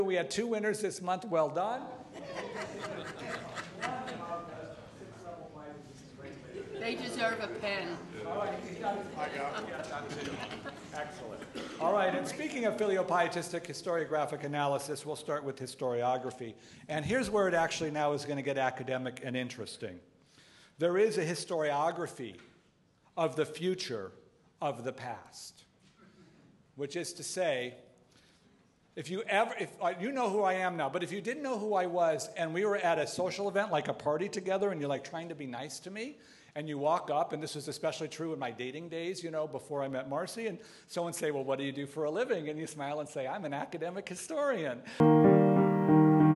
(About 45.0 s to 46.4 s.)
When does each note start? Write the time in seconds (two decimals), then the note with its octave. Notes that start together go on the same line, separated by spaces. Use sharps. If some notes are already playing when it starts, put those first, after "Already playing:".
Already playing: D#3 A#3
45.24 G3
45.56 G3
45.88 D#3
46.20 D#3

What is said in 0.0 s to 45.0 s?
We had two winners this month. Well done. They deserve a pen. Excellent. All right, and speaking of filiopietistic historiographic analysis, we'll start with historiography. And here's where it actually now is going to get academic and interesting. There is a historiography of the future of the past, which is to say, if you ever, if uh, you know who I am now, but if you didn't know who I was and we were at a social event like a party together and you're like trying to be nice to me, and you walk up, and this was especially true in my dating days, you know, before I met Marcy, and someone say, Well, what do you do for a living? And you smile and say, I'm an academic historian,